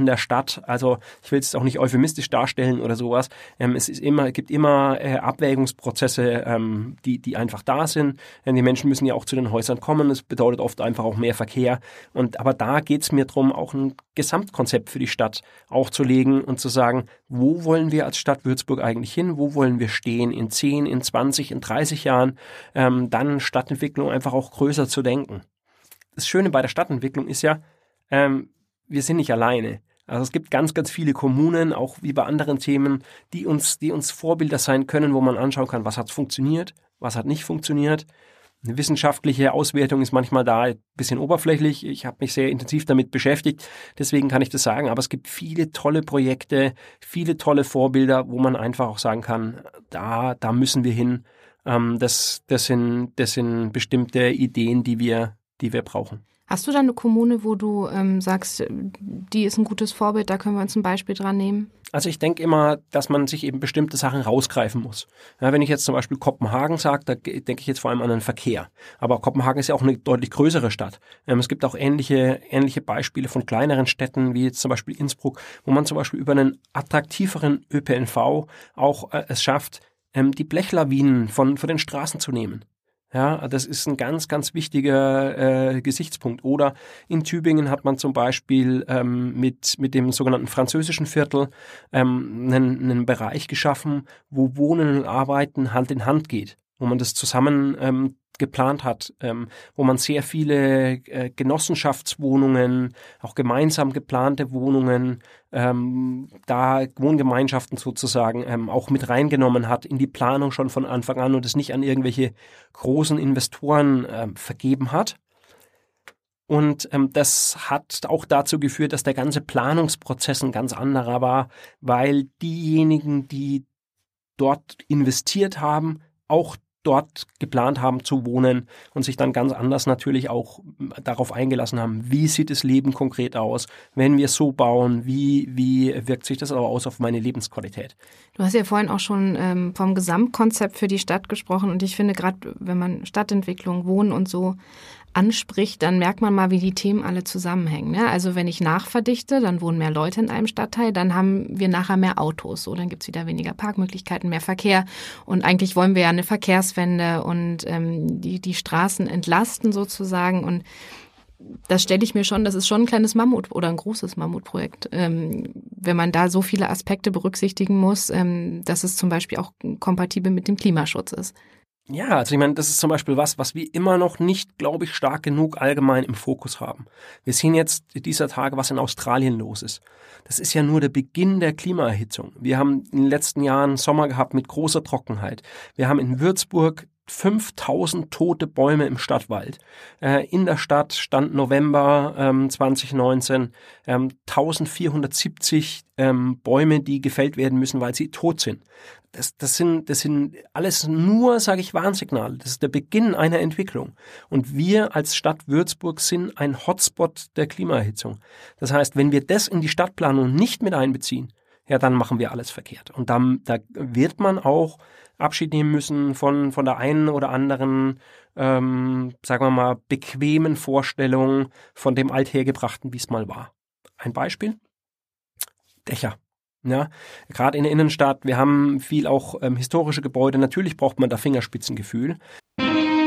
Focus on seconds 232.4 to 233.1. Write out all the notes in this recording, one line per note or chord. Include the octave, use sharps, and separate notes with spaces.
C4
D#4